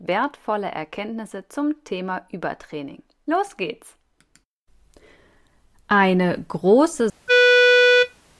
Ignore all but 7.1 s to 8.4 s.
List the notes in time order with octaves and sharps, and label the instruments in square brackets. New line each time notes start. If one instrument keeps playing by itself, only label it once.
[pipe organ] B4